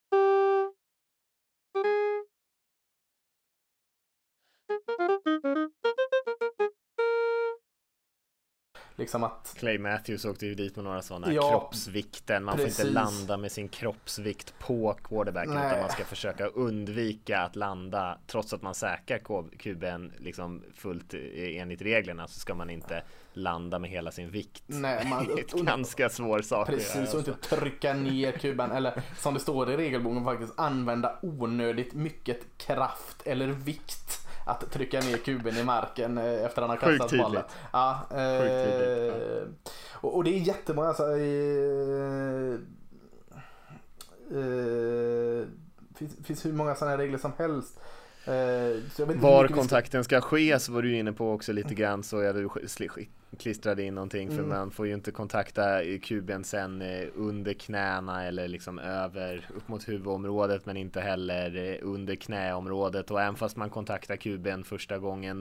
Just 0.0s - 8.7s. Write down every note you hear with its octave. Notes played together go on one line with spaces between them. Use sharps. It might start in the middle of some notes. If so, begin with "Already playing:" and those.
G4
G4
G#4
G#4
A#4
F4
G4
D#4
C#4
D#4
A#4
C5
C5
A#4
A#4
G#4
A#4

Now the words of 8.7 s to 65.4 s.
Liksom att... Clay Matthews åkte ju dit med några sådana. Ja, kroppsvikten. Man precis. får inte landa med sin kroppsvikt på quarterbacken Nej. utan man ska försöka undvika att landa trots att man säkrar kuben liksom fullt enligt reglerna så ska man inte landa med hela sin vikt. Nej, man- det är ganska svår sak Precis, och inte trycka ner kuben eller som det står i regelboken faktiskt använda onödigt mycket kraft eller vikt att trycka ner kuben i marken eh, efter att han har kastat bollen. Ja, eh, tydligt, och, och det är jättemånga alltså, eh, eh, finns, finns hur många sådana regler som helst. Eh, Var ska- kontakten ska ske så var du inne på också lite grann så jag du klistrade in någonting för Mm. man får ju inte kontakta kuben sen eh, under knäna eller liksom över upp mot huvudområdet men inte heller eh, under knäområdet och även fast man kontaktar kuben första gången